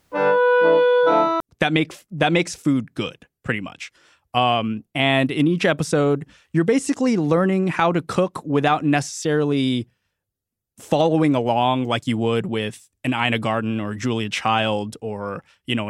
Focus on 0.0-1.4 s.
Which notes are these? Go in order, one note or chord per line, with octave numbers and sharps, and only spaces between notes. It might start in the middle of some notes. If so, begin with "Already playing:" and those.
D3 G3 D4 B4
E3 A3 D4
D3 F3 A3 E4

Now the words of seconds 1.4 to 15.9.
that make that makes food good pretty much um, and in each episode you're basically learning how to cook without necessarily following along like you would with an Ina Garten or Julia Child or you know